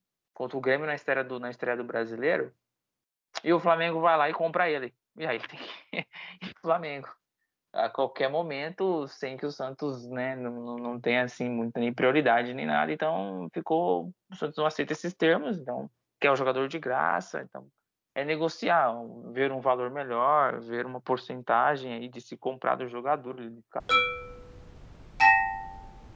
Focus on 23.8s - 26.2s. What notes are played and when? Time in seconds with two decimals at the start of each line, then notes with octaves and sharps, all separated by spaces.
23.89 B4 E6 D7
25.20 G5 A5 A#6 B6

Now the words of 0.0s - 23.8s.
contra o Grêmio na estreia do, na estreia do brasileiro, e o Flamengo vai lá e compra ele. E aí ele tem que ir Flamengo. A qualquer momento, sem que o Santos né, não, não tenha assim, muita nem prioridade nem nada. Então ficou. O Santos não aceita esses termos, então quer o jogador de graça. Então é negociar, ver um valor melhor, ver uma porcentagem aí de se comprar do jogador, ele ficar